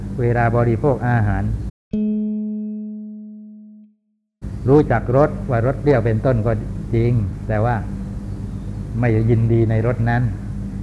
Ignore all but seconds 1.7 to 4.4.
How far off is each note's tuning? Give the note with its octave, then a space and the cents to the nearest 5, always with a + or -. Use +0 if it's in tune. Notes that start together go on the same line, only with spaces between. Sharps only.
G#3 +40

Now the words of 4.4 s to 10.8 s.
รู้จักรสว่ารสเปรี้ยวเป็นต้นก็จริงแต่ว่าไม่ยินดีในรสนั้น